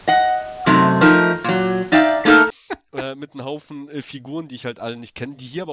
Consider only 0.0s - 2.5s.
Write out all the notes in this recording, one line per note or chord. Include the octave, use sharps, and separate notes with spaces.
D#5 F#5
F#2 C3 F#3 A3 C4 D#4
F3 A3 D#4 A#4
A#2 F#3
D#4 D5 E5 F5 G5
A3 A#3 D#4 A4 A#4